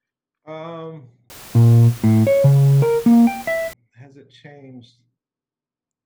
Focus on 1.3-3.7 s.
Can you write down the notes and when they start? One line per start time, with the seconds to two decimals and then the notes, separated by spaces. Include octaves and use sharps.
1.55 A#2
2.04 A2
2.27 C#5
2.44 C#3
2.82 A#4
3.06 A#3
3.27 G5
3.47 E5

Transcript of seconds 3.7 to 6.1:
has it changed